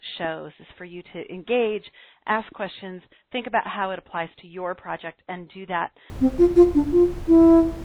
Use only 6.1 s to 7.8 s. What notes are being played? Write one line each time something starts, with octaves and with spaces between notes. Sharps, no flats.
C4
F4
F4
D4
F4
E4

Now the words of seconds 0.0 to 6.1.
shows is for you to engage, ask questions, think about how it applies to your project and do that